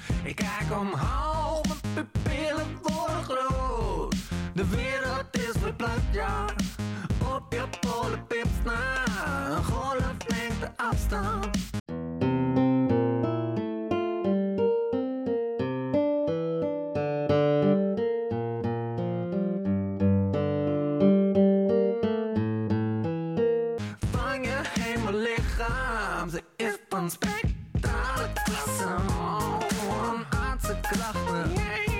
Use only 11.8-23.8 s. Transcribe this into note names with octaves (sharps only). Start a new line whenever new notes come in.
E2
C3
C4
A#2
E4
A3
F4
G3
A#4
C4
A#3
C3
D4
E3
D4
D3
D3
G3
A#3
A#2
A#2
F3
G3
G2
G2
D3
F4
G3
G3
A#3
A3
A2
A2
E3
A#3